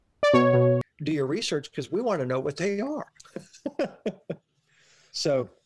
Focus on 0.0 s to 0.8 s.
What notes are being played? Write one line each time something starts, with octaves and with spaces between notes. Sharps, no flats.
D5
B2 C#5
B2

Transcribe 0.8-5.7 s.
do your research because we want to know what they are. so